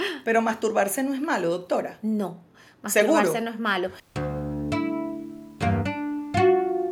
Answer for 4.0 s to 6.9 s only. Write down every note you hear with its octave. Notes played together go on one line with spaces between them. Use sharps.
D2
E4
E2 G2 A#3
D4
F4 F#4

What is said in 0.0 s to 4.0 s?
Pero masturbarse no es malo, doctora. No. Masturbarse no es malo.